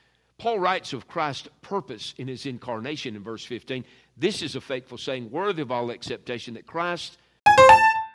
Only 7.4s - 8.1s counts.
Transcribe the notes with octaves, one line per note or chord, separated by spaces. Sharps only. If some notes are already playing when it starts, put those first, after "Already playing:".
G#5
C5
A5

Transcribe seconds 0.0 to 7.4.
Paul writes of Christ's purpose in his incarnation in verse 15. This is a faithful saying, worthy of all acceptation, that Christ